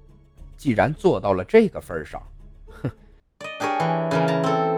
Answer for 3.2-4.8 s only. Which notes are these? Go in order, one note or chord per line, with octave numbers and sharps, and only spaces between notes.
D5 D#5
D4 G4 G#4 A#4 C#5
E3
C#3 E3 A#3
A5 A#5
C4 A4